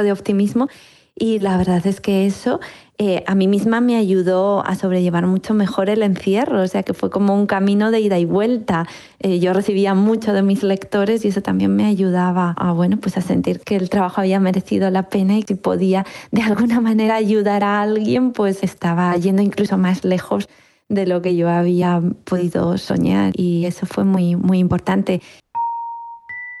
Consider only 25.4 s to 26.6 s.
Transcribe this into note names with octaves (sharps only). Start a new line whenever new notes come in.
A#5
B6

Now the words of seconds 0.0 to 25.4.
de optimismo. Y la verdad es que eso eh, a mí misma me ayudó a sobrellevar mucho mejor el encierro, o sea que fue como un camino de ida y vuelta. Eh, yo recibía mucho de mis lectores y eso también me ayudaba a, bueno, pues a sentir que el trabajo había merecido la pena y que podía de alguna manera ayudar a alguien, pues estaba yendo incluso más lejos de lo que yo había podido soñar y eso fue muy, muy importante.